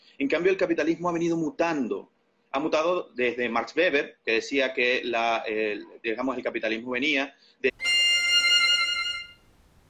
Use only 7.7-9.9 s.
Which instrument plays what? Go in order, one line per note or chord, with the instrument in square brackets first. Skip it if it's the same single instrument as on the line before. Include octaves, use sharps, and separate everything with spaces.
[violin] F6 C7